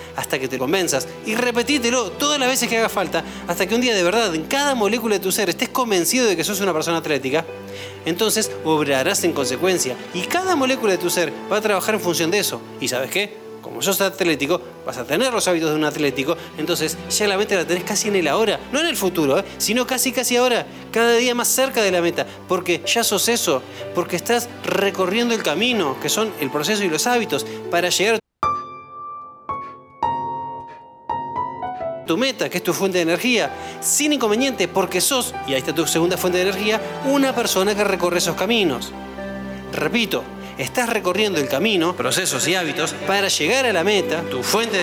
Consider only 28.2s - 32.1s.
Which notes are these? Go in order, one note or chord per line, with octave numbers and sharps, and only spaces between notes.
D6
C#6
A#5
A#5
B5
F#5
E5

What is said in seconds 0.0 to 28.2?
hasta que te convenzas, y repetítelo todas las veces que haga falta, hasta que un día de verdad, en cada molécula de tu ser, estés convencido de que sos una persona atlética, entonces obrarás en consecuencia, y cada molécula de tu ser va a trabajar en función de eso. ¿Y sabes qué? Como sos atlético, vas a tener los hábitos de un atlético, entonces ya la meta la tenés casi en el ahora, no en el futuro, ¿eh? sino casi casi ahora, cada día más cerca de la meta, porque ya sos eso, porque estás recorriendo el camino, que son el proceso y los hábitos, para llegar a